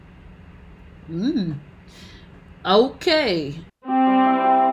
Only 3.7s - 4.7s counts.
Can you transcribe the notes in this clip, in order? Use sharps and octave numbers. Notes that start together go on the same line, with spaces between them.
C4 G4
G3
E4
G4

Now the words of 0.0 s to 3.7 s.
Mm. Okay.